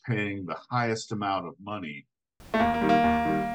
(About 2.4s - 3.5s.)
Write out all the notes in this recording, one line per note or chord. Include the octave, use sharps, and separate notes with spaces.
A3
D#2 A#3
A#3
D#3 G3
A#3
D#2
D#3 G3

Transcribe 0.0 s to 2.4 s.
paying the highest amount of money